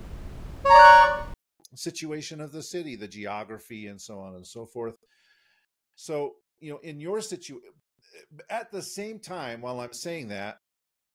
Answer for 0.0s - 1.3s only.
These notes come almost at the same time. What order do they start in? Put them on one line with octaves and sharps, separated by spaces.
C#5 A#5 D5 F#6 C#6